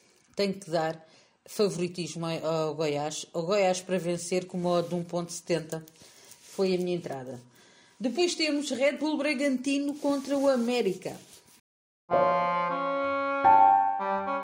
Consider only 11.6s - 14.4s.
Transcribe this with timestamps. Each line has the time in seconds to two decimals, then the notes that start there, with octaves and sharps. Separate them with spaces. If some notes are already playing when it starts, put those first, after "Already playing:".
12.11 F3 C#5 F5
12.70 C#4
13.44 G5 A5
14.00 G3
14.27 C#4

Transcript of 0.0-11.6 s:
tem que dar favoritismo ao Goiás. O Goiás para vencer com uma de 1.70 foi a minha entrada. Depois temos Red Bull Bragantino contra o América.